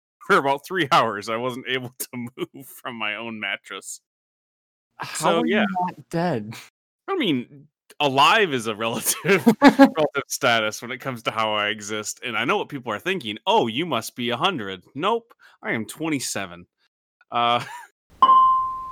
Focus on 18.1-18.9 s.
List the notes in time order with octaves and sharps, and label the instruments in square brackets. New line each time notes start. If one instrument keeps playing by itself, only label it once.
[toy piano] C6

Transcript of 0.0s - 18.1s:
for about three hours. I wasn't able to move from my own mattress. how so, are yeah. you not dead? I mean, alive is a relative relative status when it comes to how I exist. And I know what people are thinking. Oh, you must be 100. Nope, I am 27. Uh,